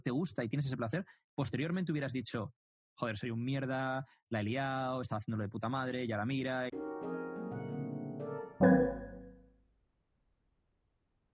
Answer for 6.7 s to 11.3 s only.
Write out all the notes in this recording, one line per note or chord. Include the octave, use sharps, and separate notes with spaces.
C#4 D#4 F#4 G4 A#4
F3 C4 G#4 A#4 D#5
F#3 G3 A3 A#3
A#2 C#3 F#5
D3 A3 C4
A4 A#4 D5
G#1 F#3 A#3 C4 B4 G#6